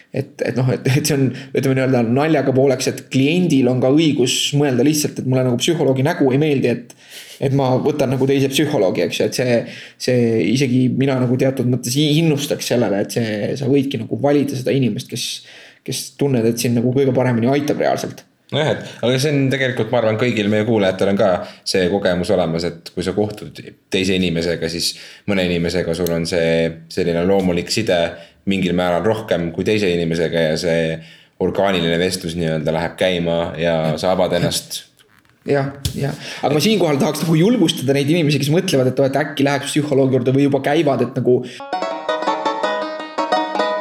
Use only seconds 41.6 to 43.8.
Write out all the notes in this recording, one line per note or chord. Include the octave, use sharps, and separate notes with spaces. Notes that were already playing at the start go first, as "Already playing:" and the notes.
Already playing: C#4
F#3 F#5
C#5 E5
D#3
D#3 B4 D#5
B4
D#3 A4 C#5
D#3 A4 C#5
G#3 B4 D#5
D#4
D#4
D#4 C#5 E5
D#5 F#5
D#4
G#3 B4 D#5